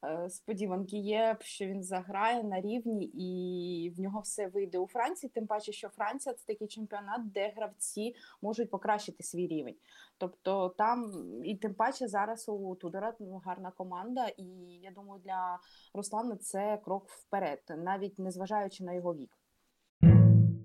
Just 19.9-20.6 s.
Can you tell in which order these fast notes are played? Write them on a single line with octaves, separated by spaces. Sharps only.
E3 F#3 A2